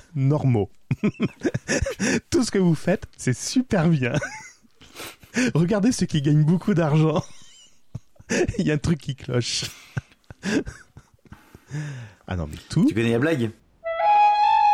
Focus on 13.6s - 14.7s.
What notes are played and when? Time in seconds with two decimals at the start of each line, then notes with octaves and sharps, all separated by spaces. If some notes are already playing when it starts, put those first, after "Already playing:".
13.85 E5
14.00 G#5
14.14 G#5
14.34 G#5
14.43 A5
14.57 G#5